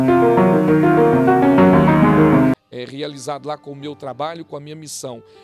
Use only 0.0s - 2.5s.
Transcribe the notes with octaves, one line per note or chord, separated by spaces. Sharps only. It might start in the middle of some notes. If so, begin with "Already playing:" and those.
Already playing: C3
F4
A#3
F#3
D#3
D#3
F4
A#3
C3
F#4
C#4
F#3
D#2
D#4
G#3
D#3
C3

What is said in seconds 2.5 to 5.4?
é, realizado lá com o meu trabalho, com a minha missão.